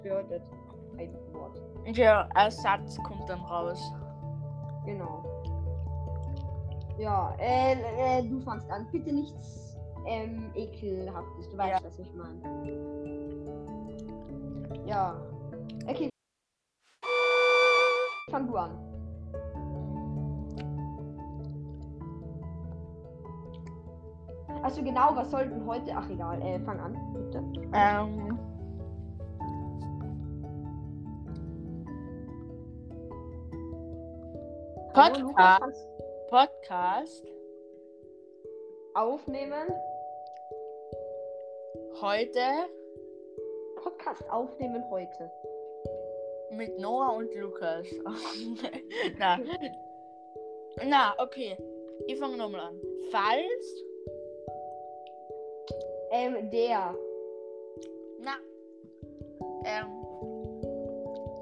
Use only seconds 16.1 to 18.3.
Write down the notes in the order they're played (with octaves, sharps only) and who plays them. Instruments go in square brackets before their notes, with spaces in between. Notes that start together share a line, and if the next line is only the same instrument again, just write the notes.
[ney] B4 [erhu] D6